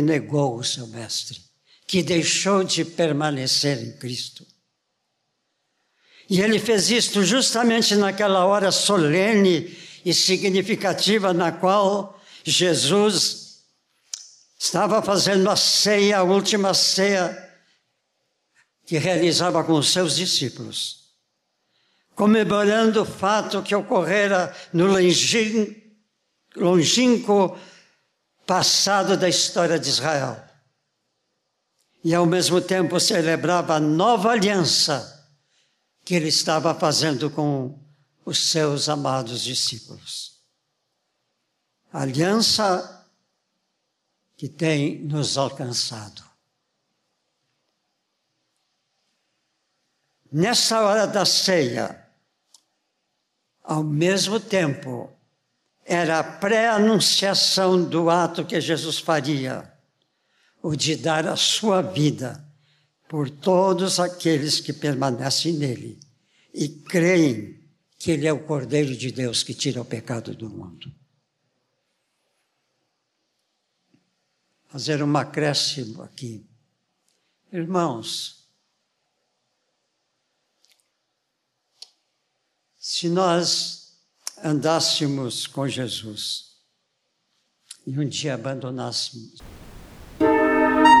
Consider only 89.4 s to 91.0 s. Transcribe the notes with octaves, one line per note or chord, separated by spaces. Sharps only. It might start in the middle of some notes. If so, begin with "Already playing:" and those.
C3 D#4 A4
A#5